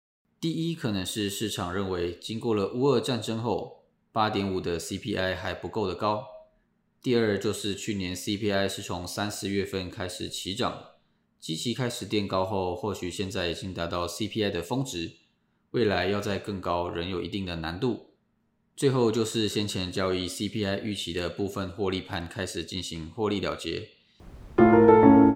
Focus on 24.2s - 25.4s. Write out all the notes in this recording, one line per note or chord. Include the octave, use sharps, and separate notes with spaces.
A2 F4
A#4
A4
A2 C#4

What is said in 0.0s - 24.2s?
第一，可能是市场认为经过了乌俄战争后，八点五的 CPI 还不够的高。第二，就是去年 CPI 是从三四月份开始起涨，基期开始垫高后，或许现在已经达到 CPI 的峰值，未来要再更高仍有一定的难度。最后，就是先前交易 CPI 预期的部分获利盘开始进行获利了结。